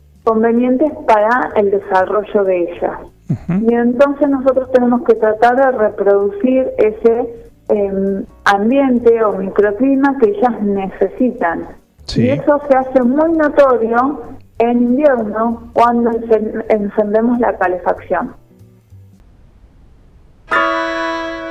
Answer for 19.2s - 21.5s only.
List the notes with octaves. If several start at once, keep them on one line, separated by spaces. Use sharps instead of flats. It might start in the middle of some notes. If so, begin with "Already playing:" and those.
E4 B4 C#5 D#6 F6 A6